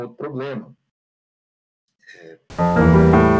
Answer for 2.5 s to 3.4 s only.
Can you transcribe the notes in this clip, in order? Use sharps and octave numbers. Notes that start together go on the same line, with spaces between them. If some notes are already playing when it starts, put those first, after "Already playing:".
F2
E2 E3 A#3
G3
A2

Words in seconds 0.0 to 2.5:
outro problema. É,